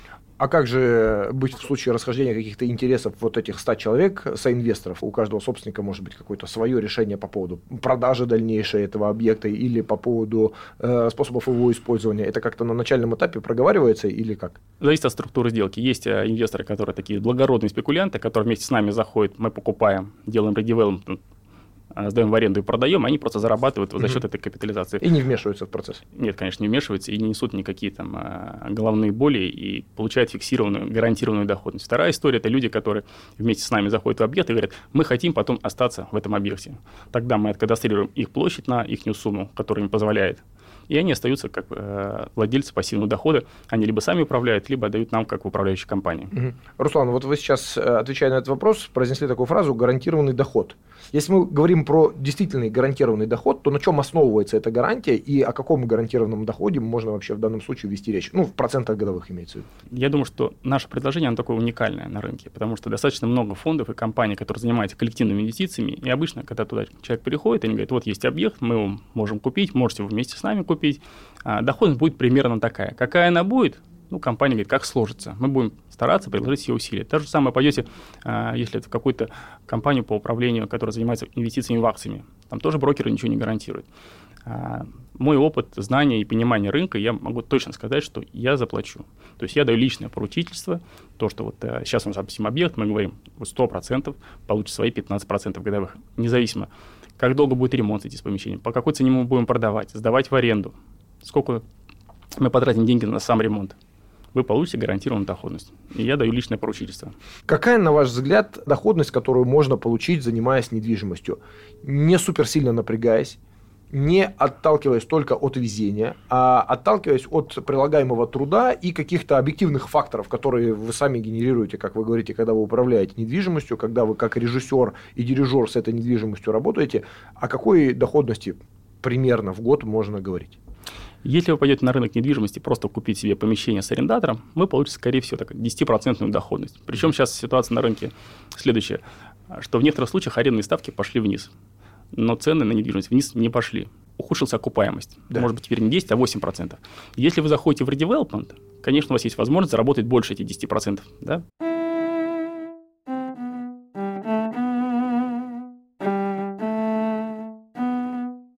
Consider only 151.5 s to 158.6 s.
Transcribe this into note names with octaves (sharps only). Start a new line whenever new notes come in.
E4
C4
B3
G3
A3
B3
G3
A3
B3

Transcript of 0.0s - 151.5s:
А как же быть в случае расхождения каких-то интересов вот этих 100 человек, соинвесторов? У каждого собственника может быть какое-то свое решение по поводу продажи дальнейшей этого объекта или по поводу э, способов его использования. Это как-то на начальном этапе проговаривается или как? Зависит от структуры сделки. Есть э, инвесторы, которые такие благородные спекулянты, которые вместе с нами заходят, мы покупаем, делаем редевелопмент, сдаем в аренду и продаем, они просто зарабатывают за счет этой капитализации. И не вмешиваются в процесс? Нет, конечно, не вмешиваются и не несут никакие там а, головные боли и получают фиксированную, гарантированную доходность. Вторая история– это люди, которые вместе с нами заходят в объект и говорят, мы хотим потом остаться в этом объекте. Тогда мы откадастрируем их площадь на их сумму, которая им позволяет и они остаются как э, владельцы пассивного дохода. Они либо сами управляют, либо отдают нам как управляющей компании. Угу. Руслан, вот вы сейчас, э, отвечая на этот вопрос, произнесли такую фразу «гарантированный доход». Если мы говорим про действительный гарантированный доход, то на чем основывается эта гарантия и о каком гарантированном доходе можно вообще в данном случае вести речь? Ну, в процентах годовых имеется в виду. Я думаю, что наше предложение, оно такое уникальное на рынке, потому что достаточно много фондов и компаний, которые занимаются коллективными инвестициями, и обычно, когда туда человек приходит, они говорят, вот есть объект, мы его можем купить, можете вместе с нами купить. А доходность будет примерно такая. Какая она будет, ну, компания говорит, как сложится. Мы будем стараться приложить все усилия. То же самое пойдете, а, если это в какую-то компанию по управлению, которая занимается инвестициями в акциями. Там тоже брокеры ничего не гарантируют. А, мой опыт, знания и понимание рынка, я могу точно сказать, что я заплачу. То есть я даю личное поручительство, то, что вот сейчас у нас, допустим, объект, мы говорим, вы 100% получите свои 15% годовых, независимо, как долго будет ремонт этих помещений, по какой цене мы будем продавать, сдавать в аренду, сколько мы потратим деньги на сам ремонт вы получите гарантированную доходность. И я даю личное поручительство. Какая, на ваш взгляд, доходность, которую можно получить, занимаясь недвижимостью, не супер сильно напрягаясь, не отталкиваясь только от везения, а отталкиваясь от прилагаемого труда и каких-то объективных факторов, которые вы сами генерируете, как вы говорите, когда вы управляете недвижимостью, когда вы как режиссер и дирижер с этой недвижимостью работаете, о какой доходности примерно в год можно говорить? Если вы пойдете на рынок недвижимости просто купить себе помещение с арендатором, вы получите, скорее всего, так, 10% доходность. Причем сейчас ситуация на рынке следующая, что в некоторых случаях арендные ставки пошли вниз, но цены на недвижимость вниз не пошли. Ухудшилась окупаемость. Да. Может быть, теперь не 10, а 8%. Если вы заходите в редевелопмент, конечно, у вас есть возможность заработать больше этих 10%, да,